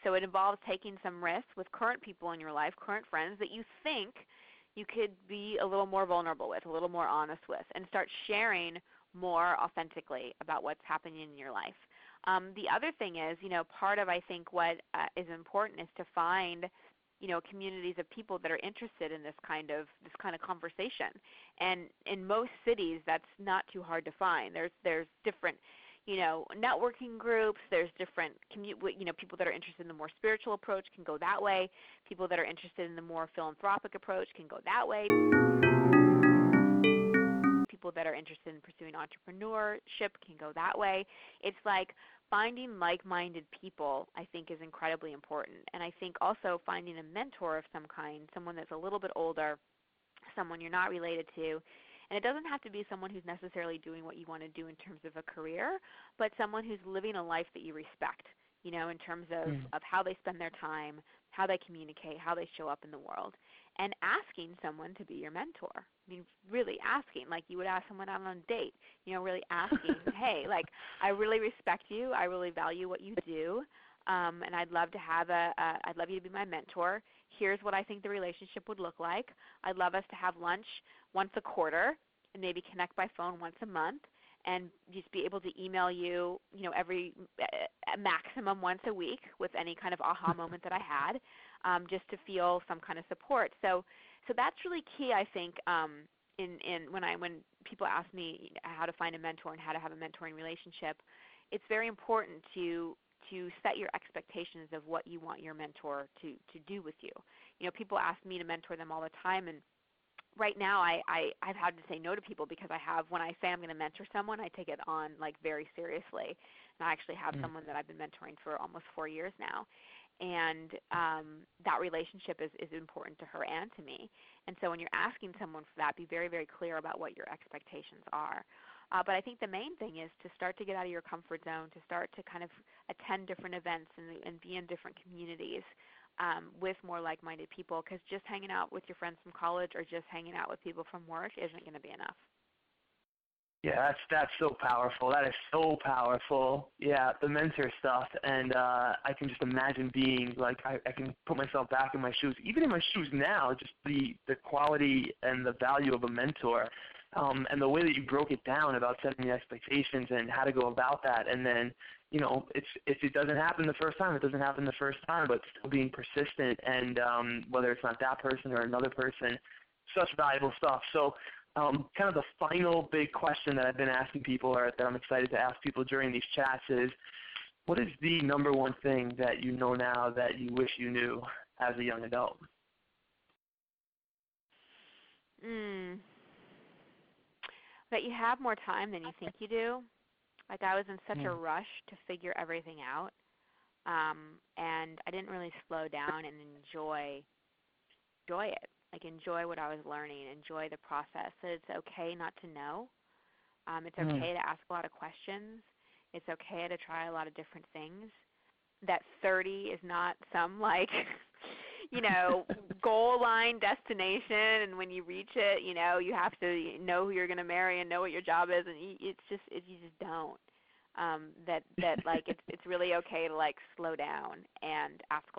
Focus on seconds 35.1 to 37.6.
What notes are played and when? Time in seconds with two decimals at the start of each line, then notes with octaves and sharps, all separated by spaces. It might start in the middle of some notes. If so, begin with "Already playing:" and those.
Already playing: A#2 D#4 G#4
35.32 B2 C4
35.62 C3 F4
35.85 F#3
35.93 D4
36.07 F3
36.23 D4
36.31 F#3
36.53 G3 C4
36.84 A4
37.14 C4
37.44 C#4